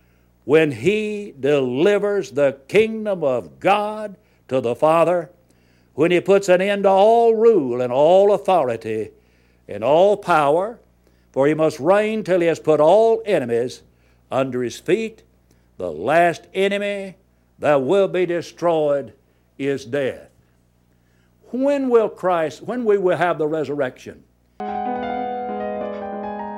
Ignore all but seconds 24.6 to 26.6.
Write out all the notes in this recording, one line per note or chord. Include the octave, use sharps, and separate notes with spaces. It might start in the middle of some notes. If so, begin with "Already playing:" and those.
Already playing: G#3 F#5
G5
F#5
B3
F#5
F5
F#5
B3
G#3
D#5
D#5
G#3 D5
G5
G#3
G#5
A#5